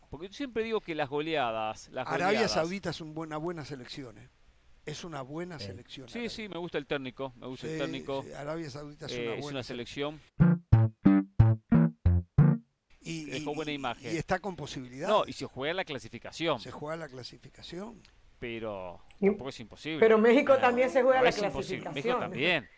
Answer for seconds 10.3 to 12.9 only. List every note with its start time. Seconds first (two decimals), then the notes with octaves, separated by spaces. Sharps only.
10.40 D3 F3
10.72 A2
11.05 G3 D4
11.39 A2
11.72 E3 A#3
12.05 F2
12.38 D3 F3 A#3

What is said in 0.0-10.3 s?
Porque yo siempre digo que las goleadas. Las Arabia Saudita es una buena selección. ¿eh? Es una buena selección. Sí, sí, me gusta el técnico. Me gusta el técnico. Arabia Saudita es una buena es una selección.